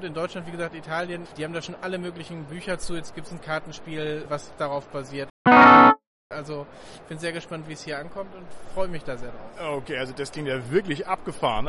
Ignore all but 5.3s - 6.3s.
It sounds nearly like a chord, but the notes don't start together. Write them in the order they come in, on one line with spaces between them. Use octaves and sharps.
B3 D#4 C#4 A#4 A4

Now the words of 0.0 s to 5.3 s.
In Deutschland, wie gesagt, Italien, die haben da schon alle möglichen Bücher zu. Jetzt gibt es ein Kartenspiel, was darauf basiert.